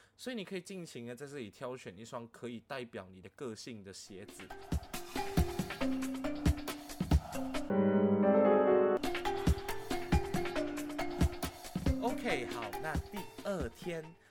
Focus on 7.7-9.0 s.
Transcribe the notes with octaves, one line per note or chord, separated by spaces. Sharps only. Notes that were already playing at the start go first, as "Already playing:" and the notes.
Already playing: G#2 G3 B4 C#5
G#2
C4 C5 D5
A4
F#4 G#4
G#3
F#4